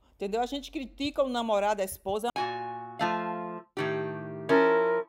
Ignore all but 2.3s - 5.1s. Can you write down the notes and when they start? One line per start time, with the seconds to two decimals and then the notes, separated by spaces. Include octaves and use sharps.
2.36 A#2 F#4 G#5
2.99 F3 A3 F5
3.77 A2 D#3 G4
4.49 F3 C#4 E4 A#4